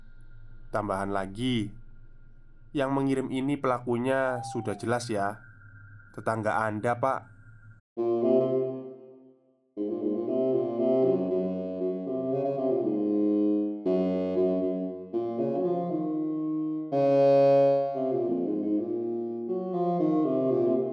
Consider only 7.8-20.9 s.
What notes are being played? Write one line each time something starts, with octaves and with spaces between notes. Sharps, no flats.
A#2
C3
C3
G#2
A#2
G#2
A#2
C3
A#2
C3
F#2
F#2
F#2
C3
C#3
C#3
C3
A#2
G#2
F#2
F#2
F#2
A#2
C#3
F#3
F3
D#3
C#3
C3
A#2
F2
G#2
G#2
A#2
F#3
F3
D#3
C3
A#2
C3